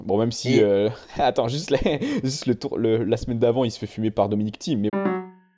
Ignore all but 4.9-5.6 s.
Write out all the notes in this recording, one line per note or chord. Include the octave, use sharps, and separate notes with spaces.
G3
F#3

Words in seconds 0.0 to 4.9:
Bon, même si. Et- euh, Attends, juste, la- juste le tour, le- la semaine d'avant, il se fait fumer par Dominic Thiem, mais